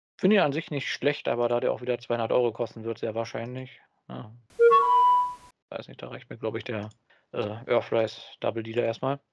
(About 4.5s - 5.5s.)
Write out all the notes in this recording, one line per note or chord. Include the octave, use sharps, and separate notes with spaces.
A#4
C#6
B5